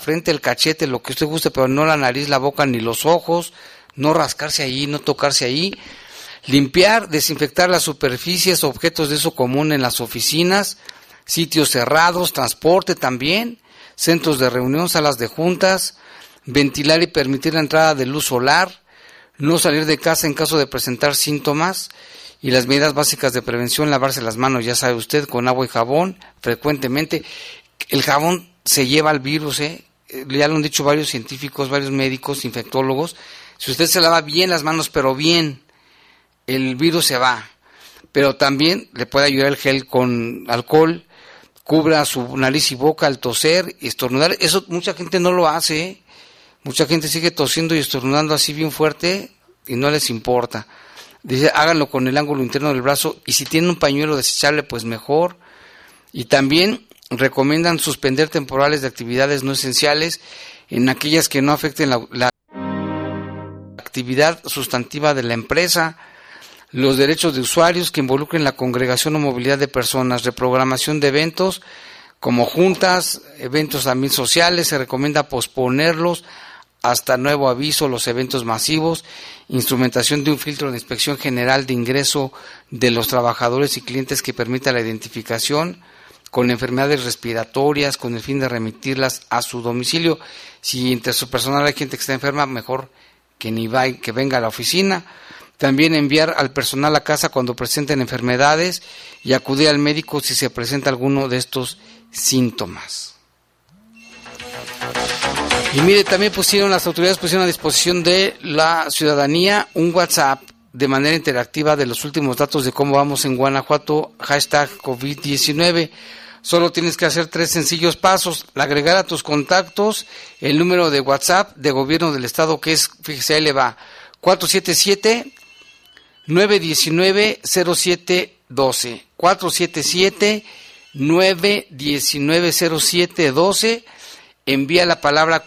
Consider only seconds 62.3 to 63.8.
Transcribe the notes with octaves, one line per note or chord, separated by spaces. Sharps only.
G2 D#3 G3 C4 D#4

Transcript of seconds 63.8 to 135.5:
actividad sustantiva de la empresa los derechos de usuarios que involucren la congregación o movilidad de personas, reprogramación de eventos como juntas, eventos también sociales, se recomienda posponerlos hasta nuevo aviso los eventos masivos, instrumentación de un filtro de inspección general de ingreso de los trabajadores y clientes que permita la identificación con enfermedades respiratorias con el fin de remitirlas a su domicilio. Si entre su personal hay gente que está enferma, mejor que ni va, que venga a la oficina también enviar al personal a casa cuando presenten enfermedades y acudir al médico si se presenta alguno de estos síntomas. Y mire, también pusieron las autoridades pusieron a disposición de la ciudadanía un WhatsApp de manera interactiva de los últimos datos de cómo vamos en Guanajuato, hashtag COVID-19. Solo tienes que hacer tres sencillos pasos. Agregar a tus contactos el número de WhatsApp de gobierno del estado que es, fíjese, ahí le va, 477 919 0712 477 919 0712 envía la palabra